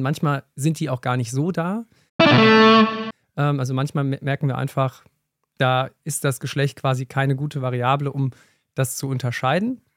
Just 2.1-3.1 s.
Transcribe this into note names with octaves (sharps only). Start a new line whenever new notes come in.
E4
D4
B2
A3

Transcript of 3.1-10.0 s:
Ähm, also manchmal merken wir einfach, da ist das Geschlecht quasi keine gute Variable, um das zu unterscheiden.